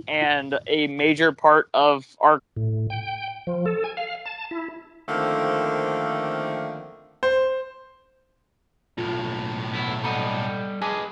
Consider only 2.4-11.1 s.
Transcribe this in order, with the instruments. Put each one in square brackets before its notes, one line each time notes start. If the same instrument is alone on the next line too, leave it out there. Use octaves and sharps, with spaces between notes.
[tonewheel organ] A2
G5
F3
A4
G#5
F5
A5
E4
[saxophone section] D3 D#3 F3 A3 A#3 C4
[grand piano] C5
[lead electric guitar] B1 A2 [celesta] F4
[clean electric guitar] B3 E4
[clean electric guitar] G3 A4 D#5 [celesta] F#5 A#5 B5
[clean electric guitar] G#4 B4 D#5 [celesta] G#5 A5 D6